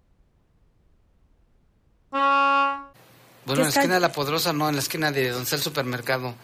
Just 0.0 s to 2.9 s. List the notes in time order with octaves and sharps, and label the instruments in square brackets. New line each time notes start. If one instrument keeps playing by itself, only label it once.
[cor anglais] C#4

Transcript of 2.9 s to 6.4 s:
Bueno, en la esquina de la Poderosa, no, en la esquina de donde está el supermercado.